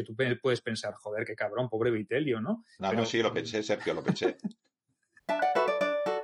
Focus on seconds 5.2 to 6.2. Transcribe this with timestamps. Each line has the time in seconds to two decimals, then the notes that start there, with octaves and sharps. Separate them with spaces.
5.29 D4 E5 A5
5.42 D5 F#5
5.55 F#4 A4 B4 E5
5.68 D5
5.81 D4 D5
6.06 F#4 A4